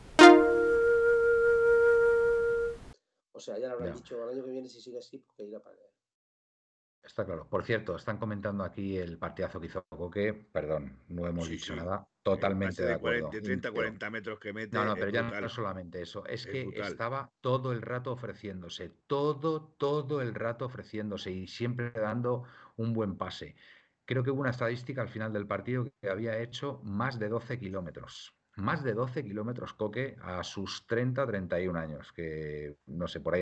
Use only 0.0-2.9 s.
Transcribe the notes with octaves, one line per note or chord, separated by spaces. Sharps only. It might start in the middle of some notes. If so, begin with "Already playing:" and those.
D#4 F4 A#4 F5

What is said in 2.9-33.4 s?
O sea, ya le habrán Ya. dicho al año que viene si sigue así, porque irá para allá. Está claro. Por cierto, están comentando aquí el partidazo que hizo Coque. Perdón, no hemos Sí, dicho sí. nada. Totalmente pase de de acuerdo. 40, 30, Pero- 40 metros que mete. No, no, pero ya brutal. no solamente eso, es, Es que brutal. estaba todo el rato ofreciéndose, todo, todo el rato ofreciéndose y siempre dando un buen pase. Creo que hubo una estadística al final del partido que había hecho más de 12 kilómetros. Más de 12 kilómetros Coque a sus 30, 31 años, que no sé, por ahí